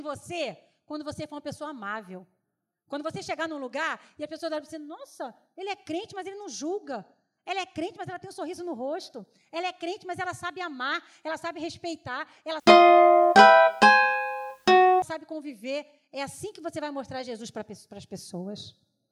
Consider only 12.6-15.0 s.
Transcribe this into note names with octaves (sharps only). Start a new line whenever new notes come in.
F4 D#5 C6
B4 E5 G5
C5 G#5
F#4